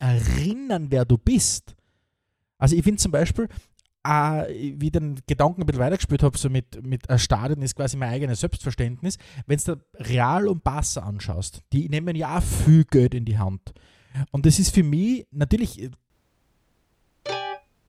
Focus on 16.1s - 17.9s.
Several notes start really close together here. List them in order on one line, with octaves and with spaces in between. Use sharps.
D5 G4 G#5